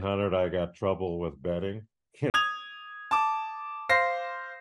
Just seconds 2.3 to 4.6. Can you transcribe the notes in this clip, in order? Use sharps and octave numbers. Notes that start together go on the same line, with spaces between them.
D#6 G#6 F7
A5 D6
C5 F5 A#6 C7